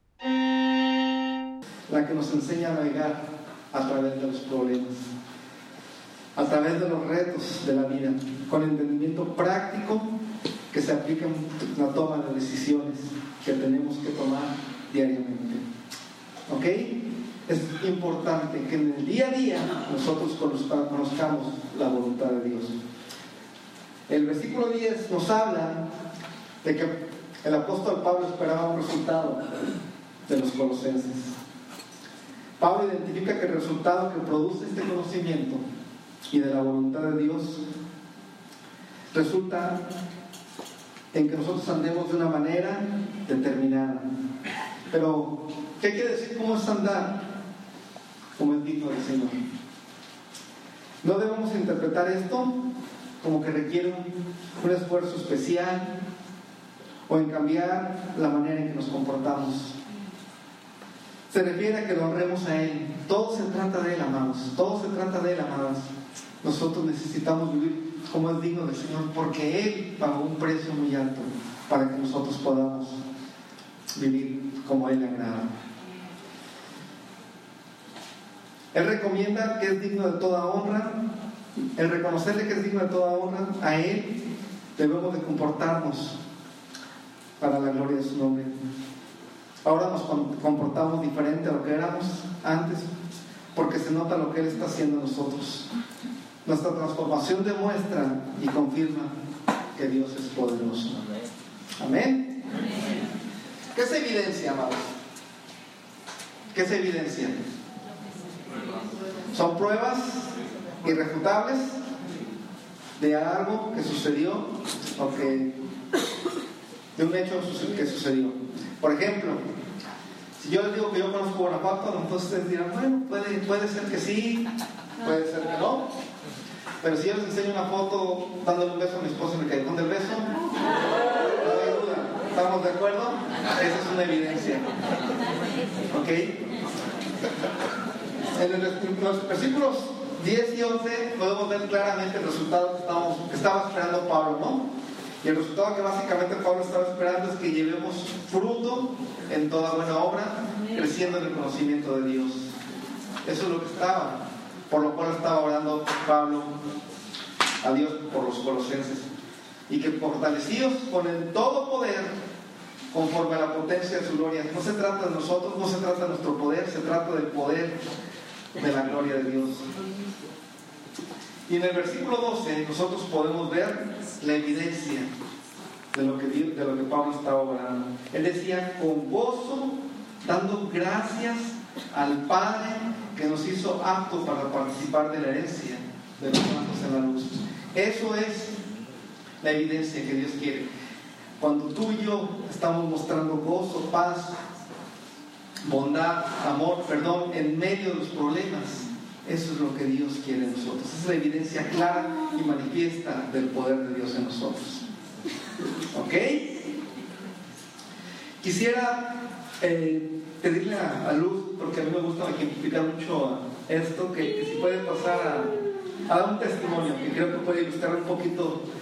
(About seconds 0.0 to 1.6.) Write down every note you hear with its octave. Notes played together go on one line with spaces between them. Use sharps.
C4 A#5